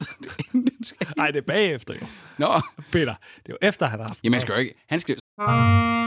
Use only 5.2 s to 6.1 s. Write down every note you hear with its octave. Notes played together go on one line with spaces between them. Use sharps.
G#3
B2 A#3
G#2
G2